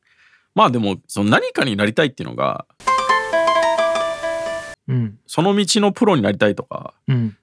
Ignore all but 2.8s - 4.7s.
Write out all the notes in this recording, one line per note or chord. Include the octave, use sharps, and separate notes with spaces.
C5 C6
D6
A4 C6
E4
C6
E4
A#5
E4 D6
D6
D5
E4
D5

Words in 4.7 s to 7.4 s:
うん。その道のプロになりたいとかうん。